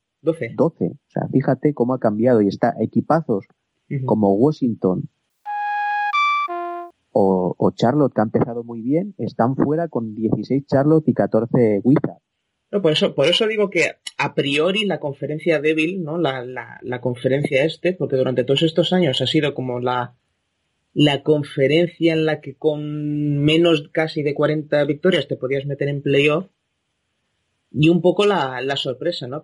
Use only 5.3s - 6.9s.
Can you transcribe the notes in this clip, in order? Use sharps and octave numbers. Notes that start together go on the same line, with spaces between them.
G#5
D6
F4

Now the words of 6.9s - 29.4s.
o, o Charlotte, que ha empezado muy bien, están fuera con 16 Charlotte y 14 Wizards. No, por eso, por eso digo que a priori la conferencia débil, ¿no? La, la, la conferencia este, porque durante todos estos años ha sido como la, la conferencia en la que con menos casi de 40 victorias te podías meter en playoff. Y un poco la, la sorpresa, ¿no?